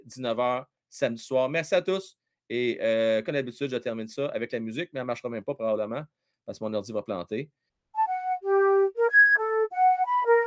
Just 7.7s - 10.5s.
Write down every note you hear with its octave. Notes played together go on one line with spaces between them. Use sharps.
A5
F#5
G4
A#4
G#6
A4
F#5
B5
A#4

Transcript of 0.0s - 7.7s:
19h samedi soir. Merci à tous. Et comme d'habitude, je termine ça avec la musique, mais elle ne marchera même pas probablement parce que mon ordi va planter.